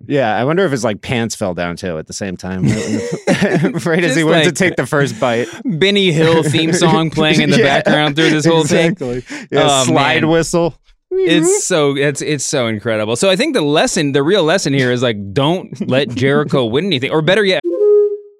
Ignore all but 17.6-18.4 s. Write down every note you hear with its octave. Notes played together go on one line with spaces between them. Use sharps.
F4
C5
G#4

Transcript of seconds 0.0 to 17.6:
Yeah, I wonder if his like pants fell down too at the same time, right as he went to take the first bite. Benny Hill theme song playing in the Yeah, background through this whole thing. Yeah, Oh, slide man. whistle. It's so it's it's so incredible. So I think the lesson, the real lesson here is like don't let Jericho win anything, or better yet,